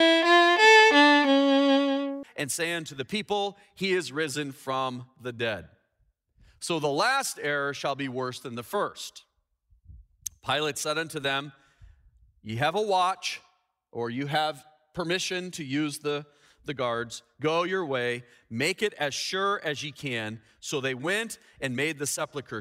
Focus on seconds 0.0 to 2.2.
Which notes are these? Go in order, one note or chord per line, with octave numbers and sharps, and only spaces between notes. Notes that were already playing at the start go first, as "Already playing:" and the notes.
Already playing: E4
F4
A4
D4
C#4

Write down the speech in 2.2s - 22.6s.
and say unto the people, He is risen from the dead. So the last error shall be worse than the first. Pilate said unto them, Ye have a watch, or you have permission to use the, the guards. Go your way, make it as sure as ye can. So they went and made the sepulchre